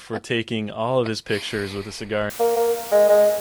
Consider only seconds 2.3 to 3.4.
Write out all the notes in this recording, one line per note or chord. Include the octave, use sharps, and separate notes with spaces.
A#3
A#3
G#3
G#3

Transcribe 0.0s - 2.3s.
for taking all of his pictures with a cigar